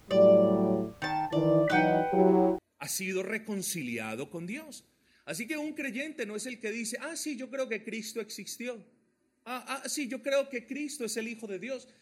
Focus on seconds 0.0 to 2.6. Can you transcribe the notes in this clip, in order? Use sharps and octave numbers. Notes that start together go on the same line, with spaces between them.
A2 F#3 G3 D5
D#3 A5
D#3 E3 D5
E3 F#3 D#4 B4 F#5 G5
F#3 E4 G4